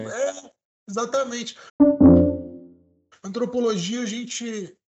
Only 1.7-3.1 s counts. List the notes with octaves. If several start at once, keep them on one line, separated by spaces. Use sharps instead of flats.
D4
F2 F3 D4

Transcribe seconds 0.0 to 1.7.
É, exatamente.